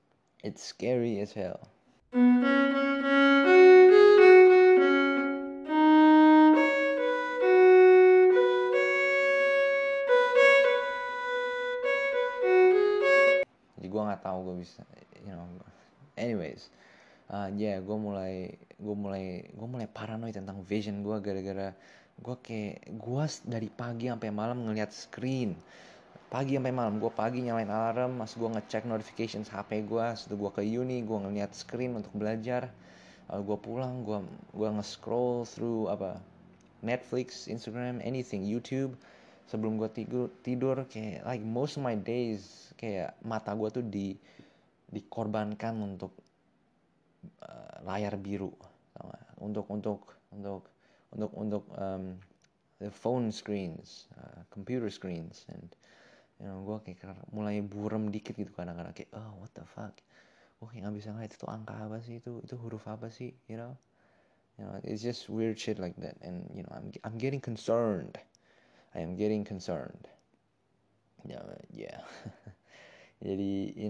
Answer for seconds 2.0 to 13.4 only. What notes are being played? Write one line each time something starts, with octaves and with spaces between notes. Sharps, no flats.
B3
C#4
C#4
C#4
F#4
G#4
F#4
F#4
C#4
D#4
C#5
B4
F#4
B4
C#5
B4
C#5
B4
C#5
B4
F#4
G#4
C#5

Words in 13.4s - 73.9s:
Jadi gue nggak tahu gue bisa you know. Anyways uh, yeah, gue mulai gue mulai gue mulai paranoid tentang vision gue gara-gara gue kayak gue dari pagi sampai malam ngeliat screen pagi sampai malam gue pagi nyalain alarm mas gue ngecek notifications HP gue setelah gue ke uni gue ngeliat screen untuk belajar. Uh, gue pulang gue gue nge-scroll through apa Netflix Instagram anything YouTube. Sebelum gue tidur tidur kayak like most of my days kayak mata gue tuh di dikorbankan untuk uh, layar biru untuk untuk untuk untuk untuk um, the phone screens uh, computer screens and you know gue kayak mulai burem dikit gitu kadang-kadang. Kayak oh what the fuck? Gue kayak nggak bisa ngeliat itu angka apa sih itu itu huruf apa sih you know? You know it's just weird shit like that. And you know I'm I'm getting concerned. I am getting concerned. Yeah yeah. Jadi you